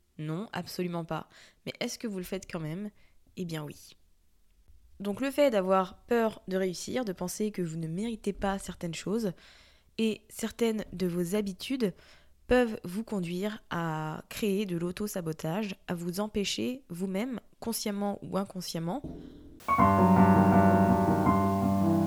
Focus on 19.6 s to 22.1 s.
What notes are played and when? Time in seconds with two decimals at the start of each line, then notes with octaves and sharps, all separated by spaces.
19.68 C#6
19.78 G2 C6
19.98 F#3
20.16 G2
20.34 D#3
20.52 G2
20.70 F#3
20.88 G2
21.07 D#3
21.25 G2 C6
21.43 G3
21.62 G2
21.81 E3